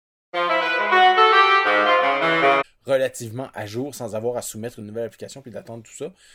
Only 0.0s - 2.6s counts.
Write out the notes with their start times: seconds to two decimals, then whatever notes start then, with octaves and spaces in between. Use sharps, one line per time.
0.34 F3
0.49 E4
0.61 B4
0.78 G#3
0.91 F#4
1.17 A4
1.32 G4
1.65 G#2
1.85 F4
2.01 C#3
2.21 E3
2.42 C#3